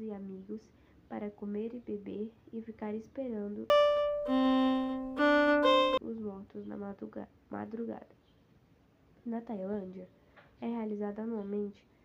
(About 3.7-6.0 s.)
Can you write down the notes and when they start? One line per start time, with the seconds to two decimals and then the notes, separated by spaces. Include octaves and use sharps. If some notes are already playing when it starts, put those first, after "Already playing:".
Already playing: D5
4.27 C4
5.18 D4
5.63 C5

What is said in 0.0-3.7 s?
e amigos para comer e beber e ficar esperando